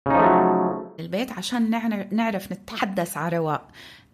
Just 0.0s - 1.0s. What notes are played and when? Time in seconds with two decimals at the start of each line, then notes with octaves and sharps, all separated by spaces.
0.06 C#3
0.10 D#4
0.15 F3
0.19 A3
0.23 F#3